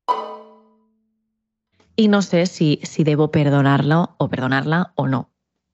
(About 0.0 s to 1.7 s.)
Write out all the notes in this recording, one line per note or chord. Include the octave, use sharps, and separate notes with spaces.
A3 D#5 B5